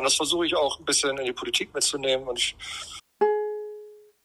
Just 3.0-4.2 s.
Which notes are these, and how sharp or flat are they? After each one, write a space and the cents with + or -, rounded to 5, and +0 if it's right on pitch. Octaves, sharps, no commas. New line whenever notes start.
G#4 +25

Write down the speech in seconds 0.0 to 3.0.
Das versuche ich auch ein bisschen in die Politik mitzunehmen. Und ich,